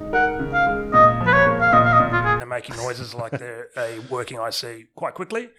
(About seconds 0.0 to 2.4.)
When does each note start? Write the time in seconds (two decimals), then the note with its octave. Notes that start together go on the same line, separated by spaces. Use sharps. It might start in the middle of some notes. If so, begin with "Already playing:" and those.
Already playing: G#3 D#4
0.13 A#4 F#5
0.40 C#3
0.54 F5
0.67 G#3
0.93 A#2 D#5
1.21 F3
1.26 B4
1.33 C#5
1.47 A#3
1.61 F5
1.73 A#2 D#5
1.85 F5
1.93 D#5
2.00 A#2
2.13 F4
2.25 G#4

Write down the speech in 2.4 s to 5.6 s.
and making noises like they're a working IC quite quickly.